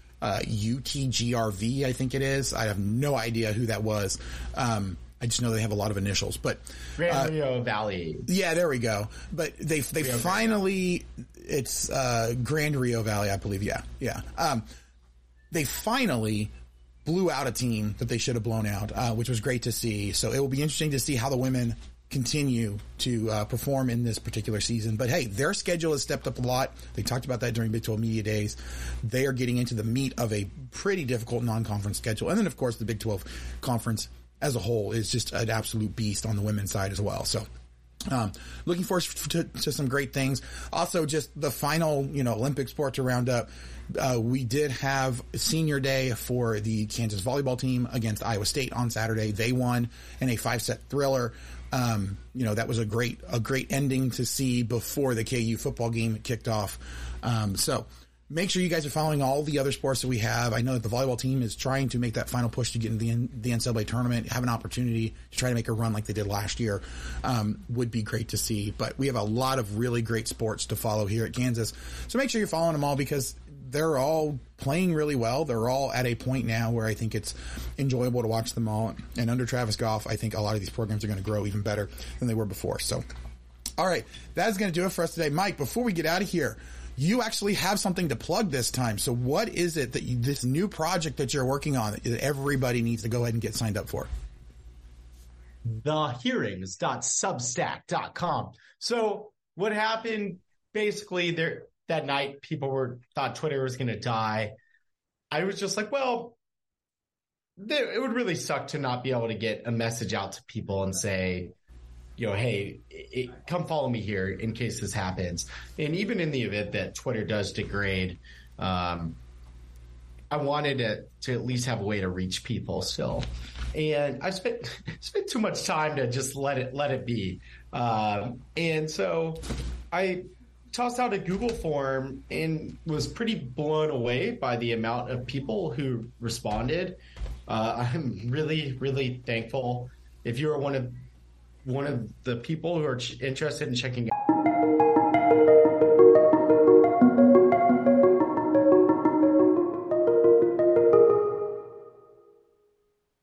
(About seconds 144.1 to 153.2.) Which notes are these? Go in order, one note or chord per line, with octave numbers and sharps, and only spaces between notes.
G#5
D#4
F5
A#4
G#5
D#4
F5
A#4
D#5
D#4
A#4
F#4
D#5
D#4
A#4
F#4
F5
B3
C#5
F#4
F5
B3
C#5
F#4
D#4
D#4
C#5
F#4
D#4
D#4
C#5
F#4
F4
F4
D#5
A#4
F4
F4
D#5
A#4
G#4
G#4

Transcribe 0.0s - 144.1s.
uh, UTGRV. I think it is. I have no idea who that was. Um, I just know they have a lot of initials, but Grand uh, Rio Valley. yeah, there we go. But they they Rio finally it's uh, Grand Rio Valley, I believe. Yeah, yeah. Um, they finally blew out a team that they should have blown out, uh, which was great to see. So it will be interesting to see how the women continue to uh, perform in this particular season. But hey, their schedule has stepped up a lot. They talked about that during Big 12 Media Days. They are getting into the meat of a pretty difficult non-conference schedule. And then, of course, the Big 12 conference as a whole is just an absolute beast on the women's side as well. So um, looking forward to, to some great things. Also, just the final, you know, Olympic sport to round up. Uh, we did have senior day for the Kansas volleyball team against Iowa State on Saturday. They won in a five set thriller. Um, you know, that was a great, a great ending to see before the KU football game kicked off. Um, so, Make sure you guys are following all the other sports that we have. I know that the volleyball team is trying to make that final push to get into the, N- the NCAA tournament, have an opportunity to try to make a run like they did last year. Um, would be great to see. But we have a lot of really great sports to follow here at Kansas. So make sure you're following them all because they're all playing really well. They're all at a point now where I think it's enjoyable to watch them all. And under Travis Goff, I think a lot of these programs are going to grow even better than they were before. So, all right, that is going to do it for us today. Mike, before we get out of here, you actually have something to plug this time. So what is it that you, this new project that you're working on that everybody needs to go ahead and get signed up for? thehearings.substack.com. So what happened basically there that night people were thought Twitter was going to die. I was just like, well, it would really suck to not be able to get a message out to people and say, you know, hey, it, come follow me here in case this happens. And even in the event that Twitter does degrade, um, I wanted to, to at least have a way to reach people still. and I spent spent too much time to just let it let it be. Um, and so I tossed out a Google form and was pretty blown away by the amount of people who responded. Uh, I'm really really thankful. If you're one of one of the people who are ch- interested in checking